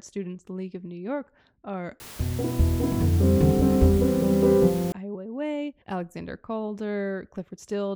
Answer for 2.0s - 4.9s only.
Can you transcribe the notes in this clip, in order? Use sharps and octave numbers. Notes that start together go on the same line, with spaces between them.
F2 B2
B3
E4
E2 B2
B3 E4
G2
F2 D3
G3 C4
E2 D3
E2 G3 C4
E2 G3
C4 G4 B4
G3
C4 G4 B4
G2 F3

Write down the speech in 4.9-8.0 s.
Ai Weiwei, Alexander Calder, Clyfford Still,